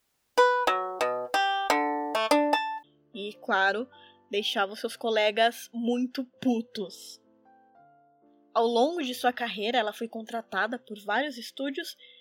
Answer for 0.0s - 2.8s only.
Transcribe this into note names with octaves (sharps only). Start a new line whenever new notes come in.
B4
F#3
B2
G4
D3
A3
D4
A5